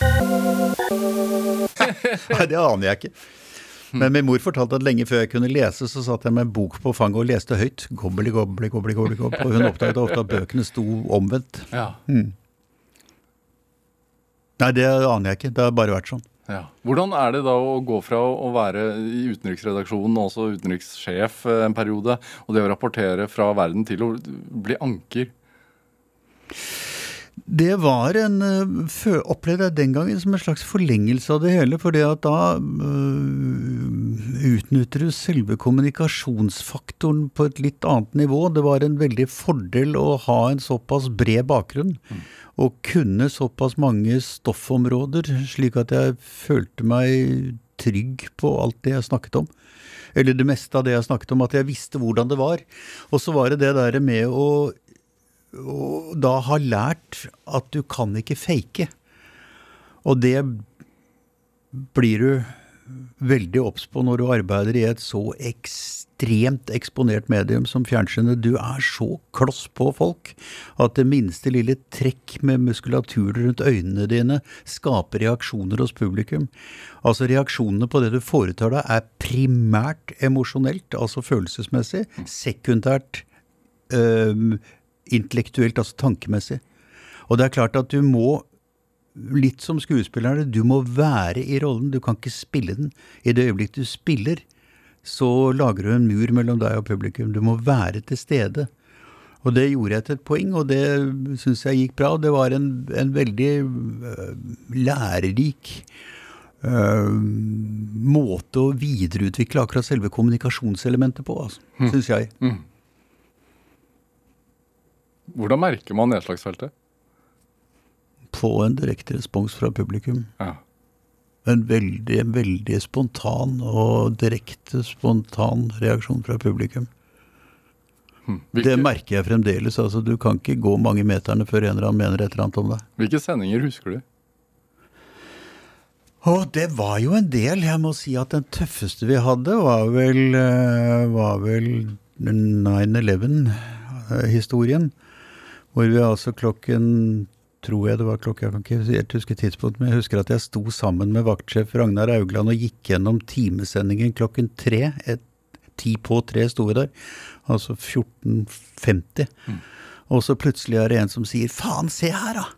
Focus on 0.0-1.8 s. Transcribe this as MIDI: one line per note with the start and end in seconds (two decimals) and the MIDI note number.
0.01 0.20 40
0.01 0.20 46
0.01 0.20 72
0.01 0.20 79
0.01 0.20 90
0.01 0.20 94
0.21 0.74 55
0.21 0.74 59
0.21 0.74 72
0.21 0.74 77
0.79 0.88 66
0.79 0.88 71
0.79 0.88 78
0.79 0.88 80
0.79 0.88 82
0.79 0.88 93
0.91 1.66 57
0.91 1.66 67
0.91 1.66 74